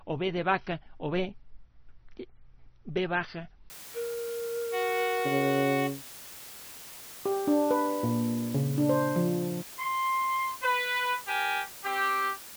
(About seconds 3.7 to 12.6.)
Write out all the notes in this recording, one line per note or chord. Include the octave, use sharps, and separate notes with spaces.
A#4
F#4 F#5
C#3
G4
D4
B4
A#2
C#3
D4
C5
F3
C6
B4
G4 A#4 G#5
C4 G4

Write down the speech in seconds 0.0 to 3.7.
O B de vaca o B B baja